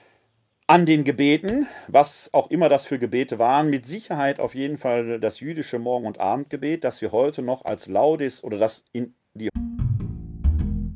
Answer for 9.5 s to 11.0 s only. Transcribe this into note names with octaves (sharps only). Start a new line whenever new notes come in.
A#3
G#2 B2
D1 A1
D#2 D4
E1 D#3